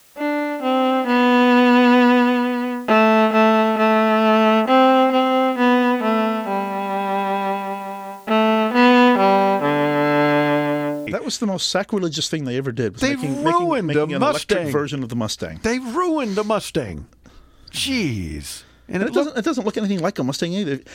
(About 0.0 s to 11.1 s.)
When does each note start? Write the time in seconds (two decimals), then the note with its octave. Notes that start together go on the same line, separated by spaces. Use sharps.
0.17 D4
0.62 C4
1.07 B3
2.87 A3
3.33 A3
3.78 A3
4.68 C4
5.12 C4
5.58 B3
6.03 A3
6.48 G3
8.28 A3
8.73 B3
9.18 G3
9.63 D3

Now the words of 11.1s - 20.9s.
Yeah, that was the most sacrilegious thing they ever did. They making, ruined making, making the Mustang. version of the Mustang. They ruined the Mustang. Jeez. And it, doesn't. It doesn't look anything like a Mustang either.